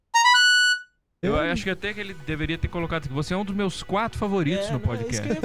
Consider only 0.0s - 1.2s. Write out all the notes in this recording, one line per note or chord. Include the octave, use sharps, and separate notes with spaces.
A#5
B5
F#6